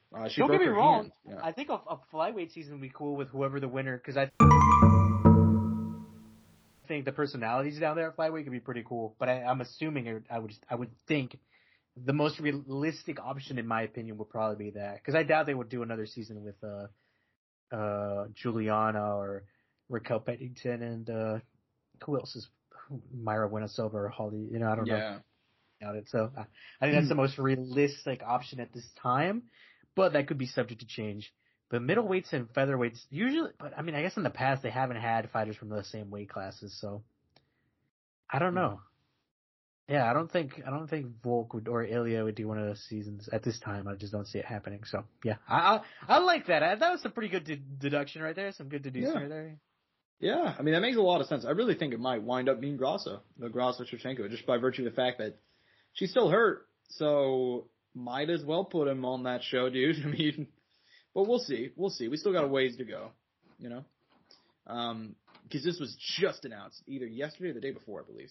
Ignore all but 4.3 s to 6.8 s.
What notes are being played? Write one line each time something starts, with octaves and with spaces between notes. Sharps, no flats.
E2 D3 A3 D6
B5
C6
D6
G2 E3 A3
G2 E3 A3